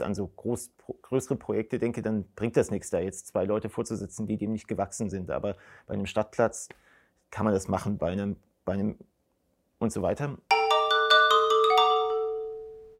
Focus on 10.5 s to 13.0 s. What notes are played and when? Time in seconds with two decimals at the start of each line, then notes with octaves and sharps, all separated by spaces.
10.51 A4 G5 A#5
10.71 D#5 A#5 D6
10.91 A4 D6 F#6
11.10 D#5 D6 F#6
11.31 A4 C6 D#6
11.50 A4 D6
11.64 D#6
11.70 F#5
11.78 A#5 D6
11.90 A4
12.10 A4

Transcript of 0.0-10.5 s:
an so groß, größere Projekte denke, dann bringt das nichts, da jetzt zwei Leute vorzusitzen, die dem nicht gewachsen sind. Aber bei einem Stadtplatz kann man das machen, bei einem, bei einem und so weiter.